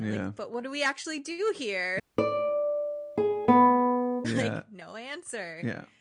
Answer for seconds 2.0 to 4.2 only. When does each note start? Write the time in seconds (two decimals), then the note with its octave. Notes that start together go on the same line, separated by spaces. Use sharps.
2.18 D5
3.18 G#4
3.48 B3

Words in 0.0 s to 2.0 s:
Yeah. Like, but what do we actually do here?